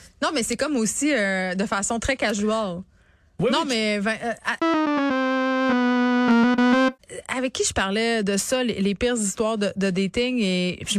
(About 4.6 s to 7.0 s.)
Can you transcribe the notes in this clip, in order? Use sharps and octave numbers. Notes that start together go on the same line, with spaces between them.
E4
D#4
D4
C#4
C4
B3
A#3
B3
B3
C4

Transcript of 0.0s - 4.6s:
Non, mais c'est comme aussi euh, de façon très casual. Oui, non, oui, mais euh,